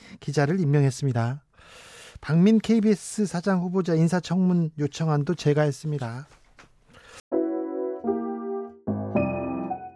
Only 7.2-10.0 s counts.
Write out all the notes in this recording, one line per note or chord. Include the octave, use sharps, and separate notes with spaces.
C#4 E4 F#4 B4
A#3 E4 G4
G#1
C2 F2 D5 D#7
F#5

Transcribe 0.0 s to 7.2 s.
기자를 임명했습니다. 박민 KBS 사장 후보자 인사청문 요청안도 제가 했습니다.